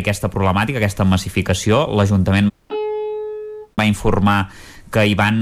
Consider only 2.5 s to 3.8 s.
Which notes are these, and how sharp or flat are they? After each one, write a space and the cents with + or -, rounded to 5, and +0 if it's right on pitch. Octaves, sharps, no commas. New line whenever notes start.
G#4 +45